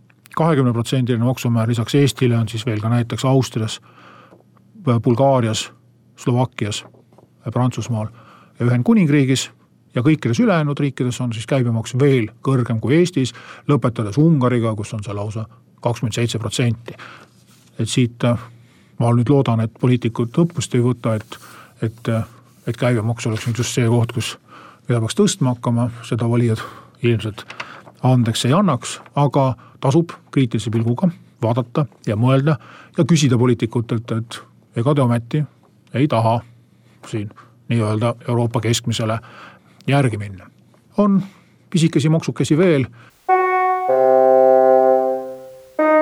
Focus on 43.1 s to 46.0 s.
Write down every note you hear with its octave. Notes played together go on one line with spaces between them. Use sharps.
F#4
C3
D#4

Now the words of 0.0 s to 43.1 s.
kahekümne protsendiline maksumäär lisaks Eestile on siis veel ka näiteks Austrias, Bulgaarias, Slovakkias, Prantsusmaal ja Ühendkuningriigis ja kõikides ülejäänud riikides on siis käibemaks veel kõrgem kui Eestis, lõpetades Ungariga, kus on see lausa kakskümmend seitse protsenti. et siit ma nüüd loodan, et poliitikud õppust ei võta, et, et, et käibemaks oleks nüüd just see koht, kus, mida peaks tõstma hakkama, seda valijad ilmselt andeks ei annaks, aga tasub kriitilise pilguga vaadata ja mõelda ja küsida poliitikutelt, et ega te ometi ei taha siin nii-öelda Euroopa keskmisele järgi minna. on pisikesi maksukesi veel,